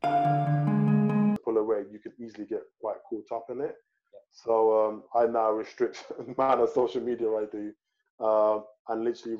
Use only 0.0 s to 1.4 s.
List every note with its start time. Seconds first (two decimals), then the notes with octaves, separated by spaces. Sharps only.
0.04 D3 F5
0.25 D3
0.47 D3
0.67 G#3
0.88 G#3
1.09 G#3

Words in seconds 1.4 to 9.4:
pull away, you can easily get quite caught up in it. Yeah. So um, I now restrict the amount of social media I do uh, and literally